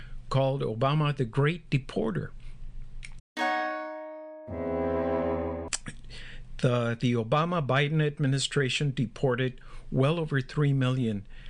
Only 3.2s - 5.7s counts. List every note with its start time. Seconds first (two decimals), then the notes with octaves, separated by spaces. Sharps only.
3.37 D#4 C#5 F#5
4.49 E2 C4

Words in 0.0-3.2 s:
called Obama the Great Deporter.